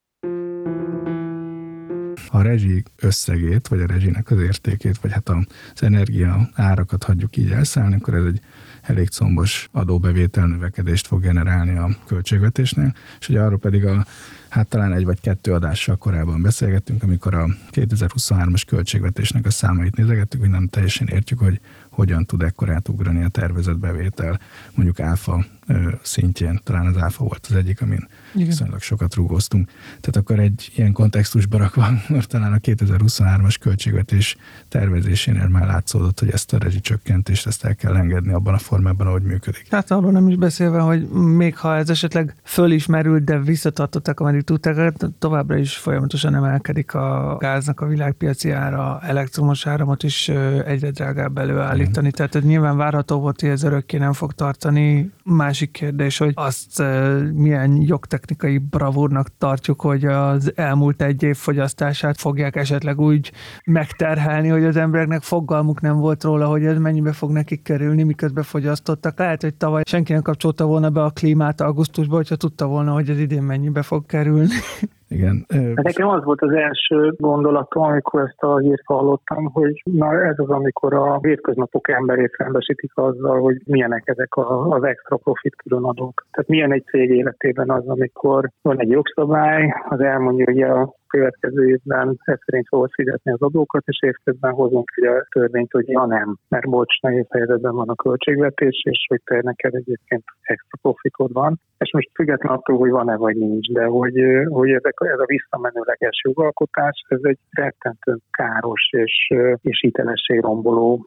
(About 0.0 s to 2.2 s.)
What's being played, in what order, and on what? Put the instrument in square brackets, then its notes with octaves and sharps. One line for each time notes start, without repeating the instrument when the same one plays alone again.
[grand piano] F3
E3
F3
E3
E3
F3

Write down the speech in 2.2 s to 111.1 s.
a rezsi összegét, vagy a rezsinek az értékét, vagy hát az energia árakat hagyjuk így elszállni, akkor ez egy elég combos adóbevétel növekedést fog generálni a költségvetésnél, és ugye arról pedig a hát talán egy vagy kettő adással korábban beszélgettünk, amikor a 2023-as költségvetésnek a számait nézegettük, hogy nem teljesen értjük, hogy hogyan tud ekkorát ugrani a tervezett bevétel, mondjuk áfa szintjén, talán az áfa volt az egyik, amin Igen. viszonylag sokat rúgoztunk. Tehát akkor egy ilyen kontextusba rakva, talán a 2023-as költségvetés tervezésénél már látszódott, hogy ezt a rezsicsökkentést ezt el kell engedni abban a formában, ahogy működik. Hát arról nem is beszélve, hogy még ha ez esetleg fölismerült, de visszatartották, ameddig tudták, továbbra is folyamatosan emelkedik a gáznak a világpiaci ára, elektromos áramot is egyre drágább előállítani. Mm. Tehát ez nyilván várható volt, hogy ez örökké nem fog tartani. Másik kérdés, hogy azt milyen jogtechnikai bravúrnak tartjuk, hogy az elmúlt egy év fogyasztását fogják esetleg úgy megterhelni, hogy az embereknek fogalmuk nem volt róla, hogy ez mennyibe fog nekik kerülni, miközben fogyasztottak. Lehet, hogy tavaly senki nem kapcsolta volna be a klímát augusztusban, hogyha tudta volna, hogy ez idén mennyibe fog kerülni. Igen. Hát nekem az volt az első gondolatom, amikor ezt a hírt hallottam, hogy na ez az, amikor a hétköznapok emberét szembesítik azzal, hogy milyenek ezek a, az extra profit különadók. Tehát milyen egy cég életében az, amikor van egy jogszabály, az elmondja, hogy a következő évben ez szerint fogod fizetni az adókat, és évközben hozunk egy a törvényt, hogy ja nem, mert bocs, nehéz helyzetben van a költségvetés, és hogy te neked egyébként extra profitod van. És most független attól, hogy van-e vagy nincs, de hogy, hogy ezek, ez a visszamenőleges jogalkotás, ez egy rettentő káros és, és hitelesség romboló